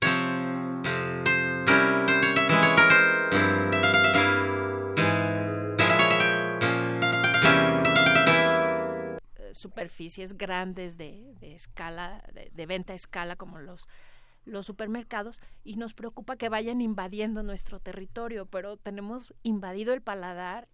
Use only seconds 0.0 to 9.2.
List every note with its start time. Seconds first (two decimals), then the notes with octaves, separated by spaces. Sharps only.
0.02 C3 F3 C4 C#5
0.84 F2 C3 F3
1.26 C5
1.67 C3 G3 C#4 E4 A#4
2.08 C5
2.22 C#5
2.36 E5
2.49 E3 G#3 E4 E5
2.63 C#5
2.77 A#4
2.90 C5
3.32 G2 F3 C4 E4
3.72 E5
3.83 F5
3.94 F5
4.04 E5
4.14 G2 G3 A#3 E4 F5
4.97 G#2 E3 G#3
5.79 A#2 F3 G#3 E4 E5
5.89 E5
5.99 C#5
6.10 E5
6.20 G5
6.61 A#2 F3 A#3 C#4
7.02 F5
7.12 F5
7.24 G5
7.34 F5
7.42 E2 C3 G3 A#3 C#4 E5
7.85 E5
7.96 F5
8.06 G5
8.15 E5
8.26 E3 A#3 E4 E5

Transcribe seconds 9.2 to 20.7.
eh, superficies grandes de, de escala, de, de venta a escala como los los supermercados y nos preocupa que vayan invadiendo nuestro territorio, pero tenemos invadido el paladar